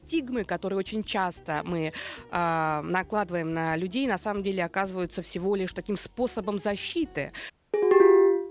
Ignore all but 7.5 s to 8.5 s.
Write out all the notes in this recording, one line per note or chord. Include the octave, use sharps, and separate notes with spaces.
G#4
F#4
G4
F4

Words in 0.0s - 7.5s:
стигмы, которые очень часто мы э, накладываем на людей, на самом деле оказываются всего лишь таким способом защиты.